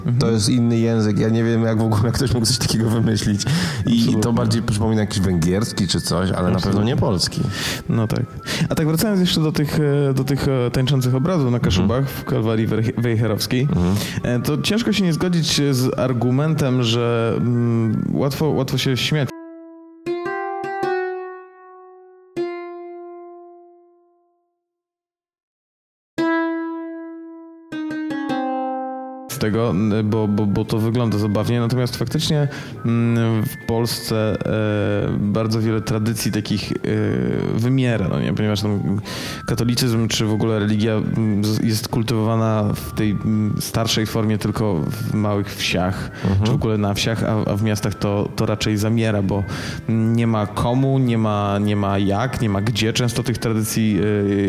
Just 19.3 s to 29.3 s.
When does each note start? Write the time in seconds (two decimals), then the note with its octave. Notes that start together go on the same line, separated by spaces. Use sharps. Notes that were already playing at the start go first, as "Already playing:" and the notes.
Already playing: E4
20.06 F4
20.25 G4
20.64 G4
20.83 F#4
22.37 F4
26.18 E4
27.72 D#4
27.91 D#4
28.10 C#4
28.29 C4